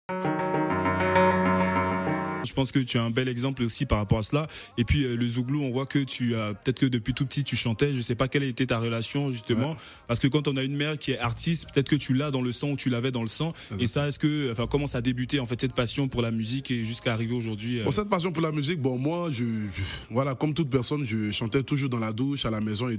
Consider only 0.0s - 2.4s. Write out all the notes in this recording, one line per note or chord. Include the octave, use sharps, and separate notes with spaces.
F#3
D#3
F#3
D#3
F#2
F#2
F#3
F#3
F#3
F#2
F#3
F#2
F#2
D#3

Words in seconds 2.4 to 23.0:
Je pense que tu as un bel exemple aussi par rapport à cela. Et puis euh, le Zouglou, on voit que tu as peut-être que depuis tout petit tu chantais. Je sais pas quelle était ta relation justement, parce que quand on a une mère qui est artiste, peut-être que tu l'as dans le sang ou tu l'avais dans le sang. Et ça, est-ce que, enfin, comment ça a débuté en fait cette passion pour la musique et jusqu'à arriver aujourd'hui euh, Bon, cette passion pour la musique, bon, moi, je, je- voilà, comme toute personne, je chantais toujours dans la douche, à la maison et